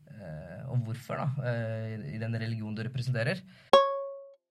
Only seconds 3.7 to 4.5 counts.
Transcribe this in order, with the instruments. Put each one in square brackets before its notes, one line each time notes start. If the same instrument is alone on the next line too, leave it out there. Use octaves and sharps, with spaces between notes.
[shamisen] C#5